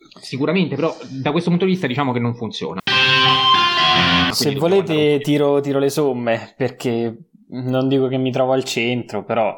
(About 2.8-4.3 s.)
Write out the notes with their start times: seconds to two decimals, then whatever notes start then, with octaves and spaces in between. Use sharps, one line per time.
2.88 G4 C5
3.29 C6
3.55 F4
3.77 E5 F#5
3.96 F2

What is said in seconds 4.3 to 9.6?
Se volete tiro, tiro le somme, perché non dico che mi trovo al centro, però...